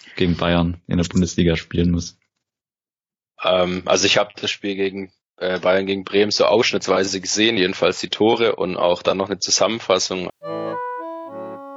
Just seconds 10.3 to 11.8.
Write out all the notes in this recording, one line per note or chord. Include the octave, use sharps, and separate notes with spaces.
A2 E3 D5
C#5
B4
E4
A2 F#3 C#4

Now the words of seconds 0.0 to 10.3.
gegen Bayern in der Bundesliga spielen muss. Ähm, also ich habe das Spiel gegen äh, Bayern gegen Bremen so ausschnittsweise gesehen, jedenfalls die Tore und auch dann noch eine Zusammenfassung.